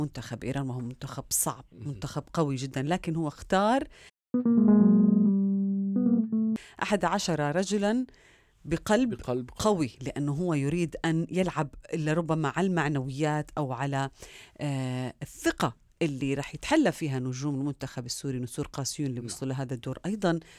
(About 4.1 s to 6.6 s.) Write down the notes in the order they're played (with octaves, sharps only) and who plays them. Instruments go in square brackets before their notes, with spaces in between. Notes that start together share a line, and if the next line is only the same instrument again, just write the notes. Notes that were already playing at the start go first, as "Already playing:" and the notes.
[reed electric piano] B3
A#3
G#3
G#3
F#3
G3
B3
A#3
A3
A3